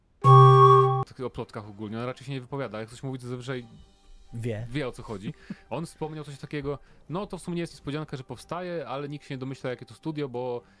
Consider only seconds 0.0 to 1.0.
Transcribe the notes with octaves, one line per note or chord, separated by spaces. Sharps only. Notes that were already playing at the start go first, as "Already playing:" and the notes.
C3 G4 C#6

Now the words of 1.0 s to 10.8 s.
o, o plotkach ogólnie, on raczej się nie wypowiada, jak ktoś mówi, to zazwyczaj Wie. wie o co chodzi. On wspomniał coś takiego, no to w sumie jest niespodzianka, że powstaje, ale nikt się nie domyśla jakie to studio, bo